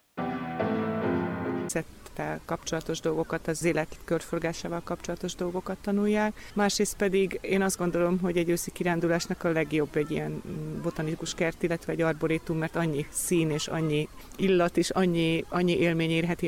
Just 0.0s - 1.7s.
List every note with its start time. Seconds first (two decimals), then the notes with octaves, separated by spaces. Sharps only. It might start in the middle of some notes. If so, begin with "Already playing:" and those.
0.17 E2 C3 E3 G3
0.59 G#2 E3 A3 C4 E4
1.02 F#1 F2 C3 F3 G#3
1.45 C3 F3 G#3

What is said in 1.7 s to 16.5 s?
természettel kapcsolatos dolgokat, az élet körforgásával kapcsolatos dolgokat tanulják. Másrészt pedig én azt gondolom, hogy egy őszi kirándulásnak a legjobb egy ilyen mm, botanikus kert, illetve egy arborétum, mert annyi szín és annyi illat és annyi, annyi élmény érheti